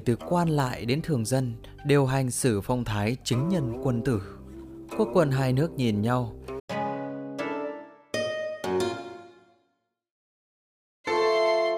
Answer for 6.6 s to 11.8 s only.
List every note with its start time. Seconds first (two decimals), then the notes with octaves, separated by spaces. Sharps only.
6.69 C#3 G#3 B3 B4
7.38 D4 E4 A4 A#4
8.14 D#5
8.64 F#2
8.80 F4
11.07 F3 A3 A4 A5 C6